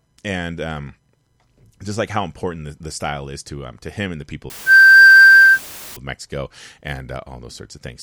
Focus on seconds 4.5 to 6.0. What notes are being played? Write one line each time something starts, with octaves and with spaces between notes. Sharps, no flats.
G6